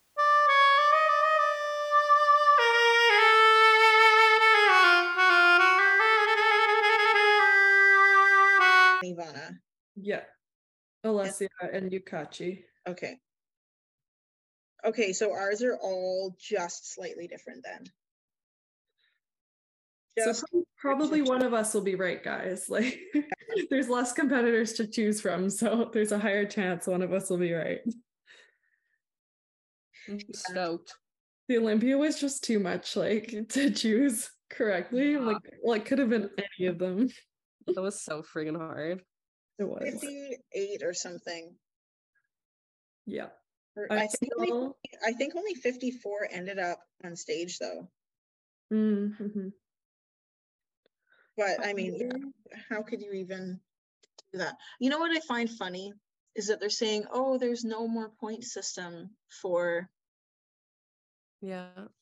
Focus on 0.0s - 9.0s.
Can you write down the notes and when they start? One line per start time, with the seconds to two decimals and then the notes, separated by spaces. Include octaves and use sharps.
0.18 D5
0.48 C#5
0.78 D5
0.94 D#5
1.08 D5
1.23 D#5
1.38 D5
2.58 A#4
3.10 G#4
3.19 A4
4.39 A4
4.55 G#4
4.69 F#4
4.84 F4
5.17 F#4
5.30 F4
5.59 F#4
5.79 G4
6.00 A4
6.19 G#4
6.27 A4
6.35 G#4
6.43 A4
6.51 G#4
6.59 A4
6.67 G#4
6.75 A4
6.81 G#4
6.90 A4
6.98 G#4
7.06 A4
7.14 G#4
7.39 G4
8.60 F#4